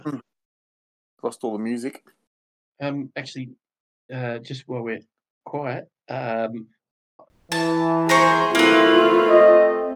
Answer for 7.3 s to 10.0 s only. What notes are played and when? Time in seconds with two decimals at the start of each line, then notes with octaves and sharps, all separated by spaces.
7.52 E3 A5
8.09 G#4 A#4 C5 C#6
8.55 A3 A#3 C4 E4 F4 B4
9.29 D#5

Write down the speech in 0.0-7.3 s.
Mm. Lost all the music. Um, actually, uh, just while we're quiet, um,